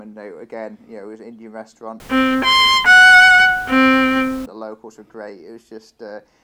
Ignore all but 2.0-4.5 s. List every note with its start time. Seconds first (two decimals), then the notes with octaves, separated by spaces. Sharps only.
2.10 C4
2.45 C6
2.86 F#5
3.69 C4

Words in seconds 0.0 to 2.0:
and again, you know, it was an Indian restaurant.